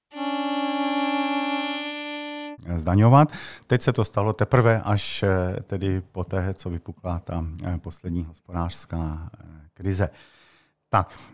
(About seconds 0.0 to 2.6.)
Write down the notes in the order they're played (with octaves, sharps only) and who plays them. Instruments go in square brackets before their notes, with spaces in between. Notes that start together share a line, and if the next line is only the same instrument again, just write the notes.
[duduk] C#4 [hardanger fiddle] D4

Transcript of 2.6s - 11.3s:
zdaňovat. Teď se to stalo teprve až tedy po té, co vypukla ta poslední hospodářská krize. Tak,